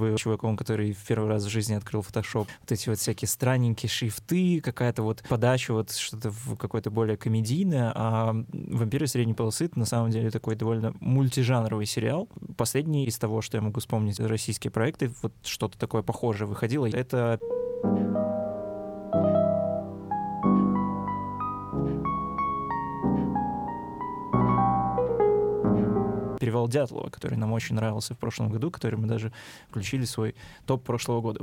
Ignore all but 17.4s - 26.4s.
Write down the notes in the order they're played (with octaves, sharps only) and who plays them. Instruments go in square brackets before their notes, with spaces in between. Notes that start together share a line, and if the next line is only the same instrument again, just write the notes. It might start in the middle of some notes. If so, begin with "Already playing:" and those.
Already playing: [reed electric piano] A#4
B4
[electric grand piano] G#2 G3 A#3
[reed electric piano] D#5
[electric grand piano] G2 E3 G3 [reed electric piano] E5
[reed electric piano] D#5
E5
G#5
[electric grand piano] G1 G2 G3 B3 E4 [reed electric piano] C#6
[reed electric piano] B5
B5
D#6
[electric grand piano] C#2 C#3 E3
[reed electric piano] C#6
C#6
A#5
[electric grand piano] D#2 C#3 G3 B3 G4
[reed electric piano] G#5
A#5
B5
[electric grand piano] B1 B2 G3 [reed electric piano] C#6
[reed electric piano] B5
C#6
G5
B4
A#4
G#4
[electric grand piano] A#1 G#2 G3 A#3
[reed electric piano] G4